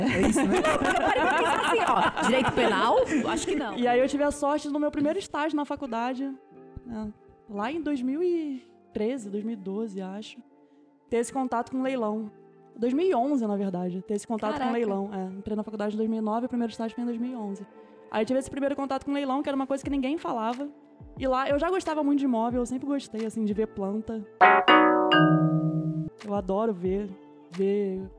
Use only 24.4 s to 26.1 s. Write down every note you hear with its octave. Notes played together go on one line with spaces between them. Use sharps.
F#3 G#3 C#4 G4 C#5 F#5
F#3 B3 D#4 F#4 D5
D#3 E3 D#4